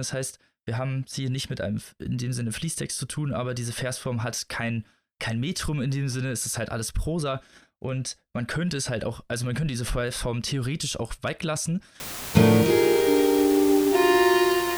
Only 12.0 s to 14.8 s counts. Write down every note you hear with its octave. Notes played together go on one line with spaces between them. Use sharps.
A2 D3 F3 A3 A#4
D#4 F4 G4 G#4
D4
F4 F#4 A#5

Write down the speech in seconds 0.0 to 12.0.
das heißt, wir haben es hier nicht mit einem in dem Sinne Fließtext zu tun, aber diese Versform hat kein kein Metrum in dem Sinne, es ist halt alles Prosa und man könnte es halt auch, also man könnte diese Form theoretisch auch weglassen.